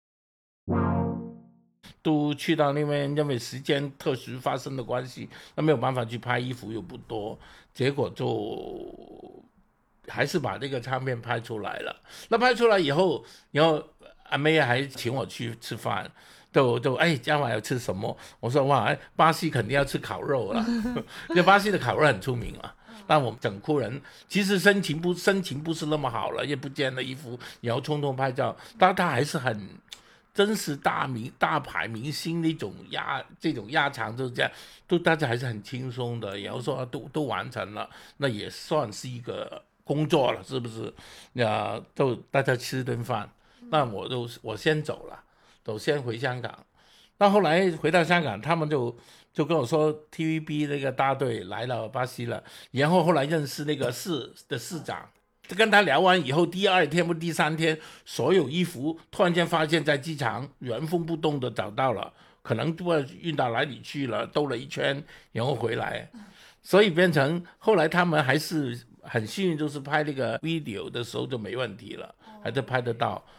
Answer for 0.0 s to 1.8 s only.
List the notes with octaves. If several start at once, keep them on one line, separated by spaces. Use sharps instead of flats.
F#2 C#3 F3 A#3